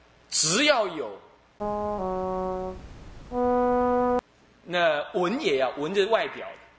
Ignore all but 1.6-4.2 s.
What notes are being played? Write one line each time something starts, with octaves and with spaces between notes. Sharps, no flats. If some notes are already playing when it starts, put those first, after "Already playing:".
Already playing: G#3
F#3
B3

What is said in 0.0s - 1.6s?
只要有